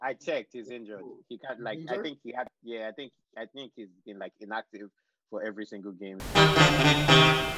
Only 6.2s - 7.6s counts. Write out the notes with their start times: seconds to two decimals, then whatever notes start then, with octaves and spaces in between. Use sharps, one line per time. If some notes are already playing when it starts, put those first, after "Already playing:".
6.35 D#3 G3
6.56 D#3
6.59 D3 F3
6.79 C3
6.84 D3
7.08 C3 D#3